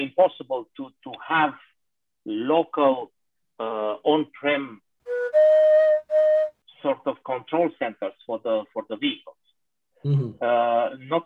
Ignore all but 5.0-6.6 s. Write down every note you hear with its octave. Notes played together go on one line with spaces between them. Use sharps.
B4
D#5
D#5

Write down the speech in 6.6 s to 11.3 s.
sort of control centers for the for the vehicles. Mm-hmm. Uh, not